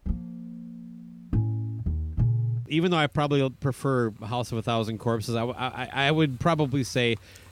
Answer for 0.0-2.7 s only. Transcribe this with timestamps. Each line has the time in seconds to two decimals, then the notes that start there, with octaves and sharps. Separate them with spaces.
0.06 F3 A#3
1.33 A2 C#4
1.86 D#2
2.17 A#2 C#3